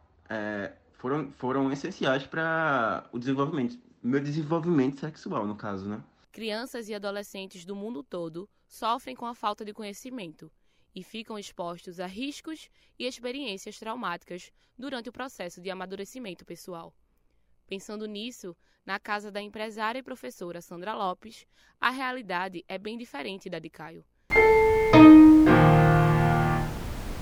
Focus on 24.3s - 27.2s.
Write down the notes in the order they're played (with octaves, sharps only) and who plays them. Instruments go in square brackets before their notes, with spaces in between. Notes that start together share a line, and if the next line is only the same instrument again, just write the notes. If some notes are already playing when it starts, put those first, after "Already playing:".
[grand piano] A4 C7
[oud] D#4
[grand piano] D#2 A#2 F3